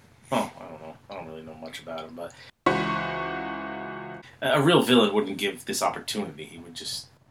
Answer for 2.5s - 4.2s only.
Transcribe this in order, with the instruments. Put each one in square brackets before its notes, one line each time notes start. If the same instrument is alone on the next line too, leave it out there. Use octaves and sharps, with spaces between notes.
[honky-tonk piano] C#2 E3 F#4 C5 C#6 B6